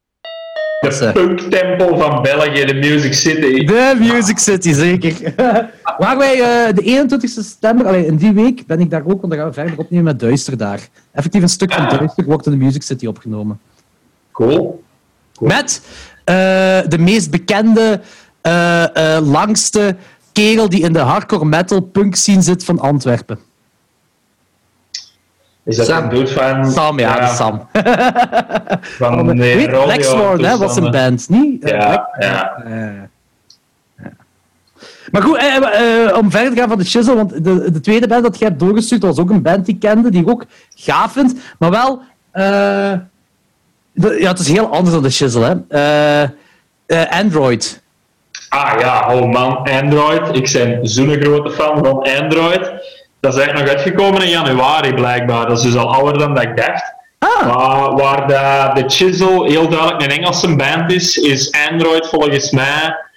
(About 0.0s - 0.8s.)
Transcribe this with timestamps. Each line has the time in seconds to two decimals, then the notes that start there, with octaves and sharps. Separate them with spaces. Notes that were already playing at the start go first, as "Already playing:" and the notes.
0.25 E5
0.56 D#5